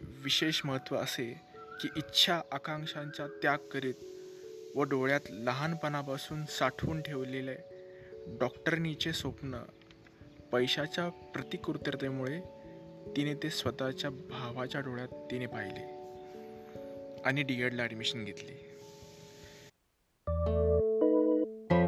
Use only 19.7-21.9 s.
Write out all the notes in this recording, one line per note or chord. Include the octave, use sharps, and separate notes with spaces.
E2 D5
A3
D#4 B4
F2 F3 C#5 B5